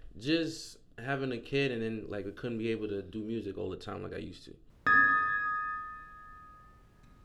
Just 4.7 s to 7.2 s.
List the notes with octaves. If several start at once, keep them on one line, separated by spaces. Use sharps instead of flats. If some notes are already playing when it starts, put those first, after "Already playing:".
D#6 G#6 A6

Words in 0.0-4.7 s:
Just having a kid and then like I couldn't be able to do music all the time like I used to.